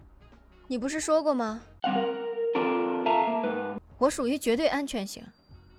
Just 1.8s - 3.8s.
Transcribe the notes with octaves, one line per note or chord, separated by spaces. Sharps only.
G3 C4 F5 F#5
A#4
C4 D4 F4 A4 A#4
A4 E5 F5 A5 A#5
A#3
G#2 B4